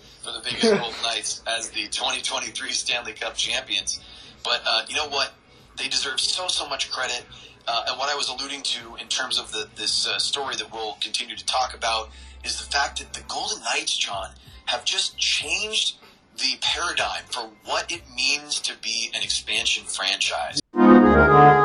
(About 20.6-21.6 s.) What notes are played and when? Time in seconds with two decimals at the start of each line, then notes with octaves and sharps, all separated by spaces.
20.76 F3 G#3 B3 D#4 F4
20.89 F#4
21.02 D2 G#4
21.14 A#4
21.26 D3 G#3 G#4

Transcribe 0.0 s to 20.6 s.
for the Vegas Golden Knights as the 2023 Stanley Cup champions. But uh, you know what? They deserve so so much credit. Uh, and what I was alluding to in terms of the, this uh, story that we'll continue to talk about is the fact that the Golden Knights, John, have just changed the paradigm for what it means to be an expansion franchise.